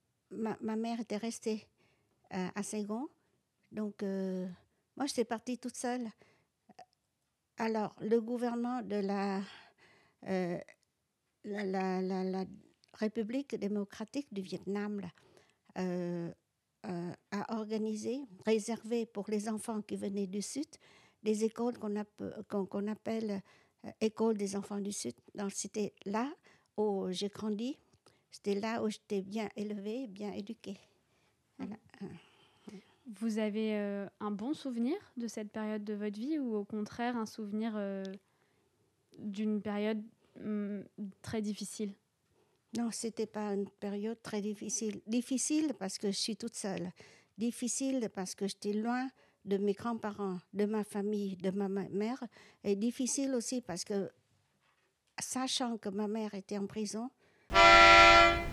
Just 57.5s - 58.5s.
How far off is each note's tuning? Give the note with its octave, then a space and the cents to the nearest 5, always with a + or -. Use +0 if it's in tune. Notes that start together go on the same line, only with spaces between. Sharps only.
G3 +0 F4 -45